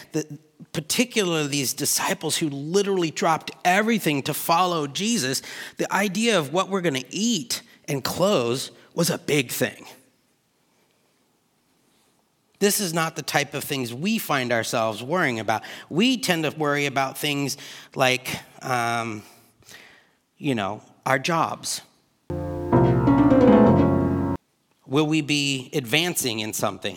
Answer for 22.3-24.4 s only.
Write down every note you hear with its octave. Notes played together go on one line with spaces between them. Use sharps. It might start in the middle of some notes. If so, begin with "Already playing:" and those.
Already playing: F2 D3 F3
C2 A#2 F3
C#4
D4
C4
B3
G#3
A3
F#2 C#3 F3
C#4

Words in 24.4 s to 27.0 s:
Will we be advancing in something?